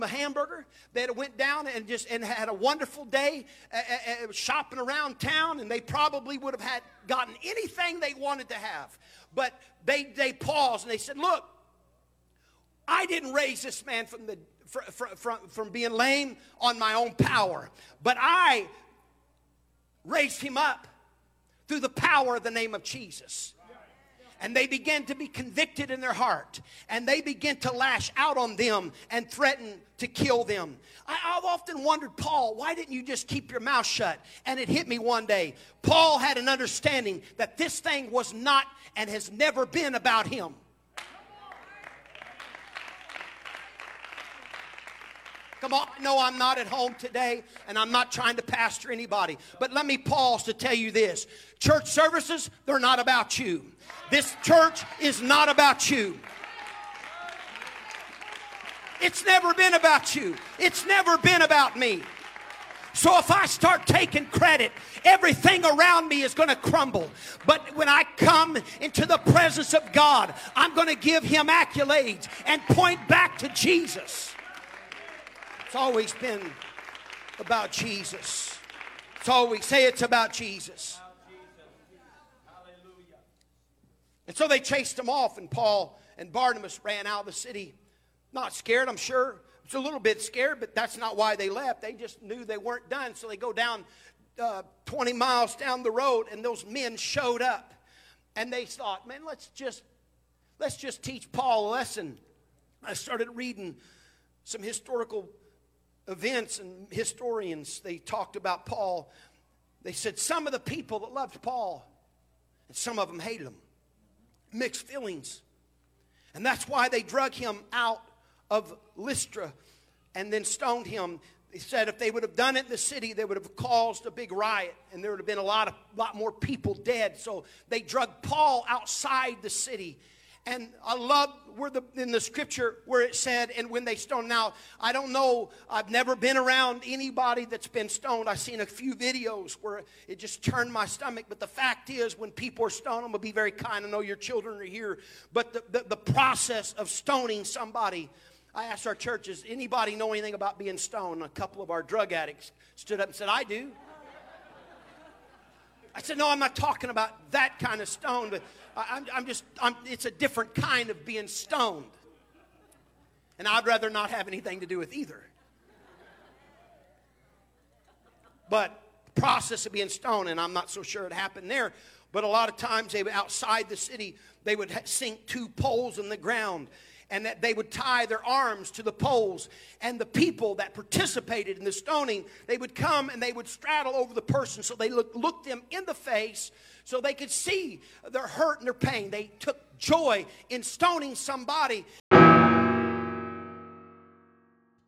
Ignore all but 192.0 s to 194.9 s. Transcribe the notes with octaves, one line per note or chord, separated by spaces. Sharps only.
F#2 A#2 E3